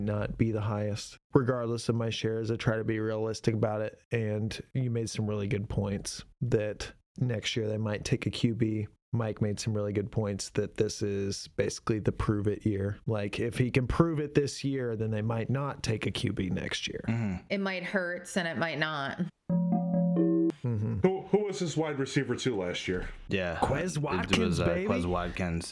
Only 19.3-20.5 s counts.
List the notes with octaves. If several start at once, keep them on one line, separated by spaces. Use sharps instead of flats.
F3
A3
F3
E4